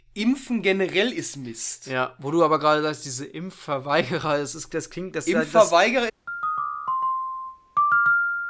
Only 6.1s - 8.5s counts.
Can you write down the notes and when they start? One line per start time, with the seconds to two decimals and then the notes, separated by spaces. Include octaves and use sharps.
6.27 F6
6.43 D#6
6.58 D6
6.88 C6
7.02 C6
7.77 D6
7.92 F6
8.06 F6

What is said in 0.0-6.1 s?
Impfen generell ist Mist. Ja, wo du aber gerade sagst, diese Impfverweigerer, das, ist, das klingt, das Impfverweigerer das,